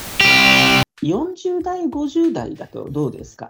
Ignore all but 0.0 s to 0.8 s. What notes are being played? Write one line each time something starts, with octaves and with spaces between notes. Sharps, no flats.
C2 G4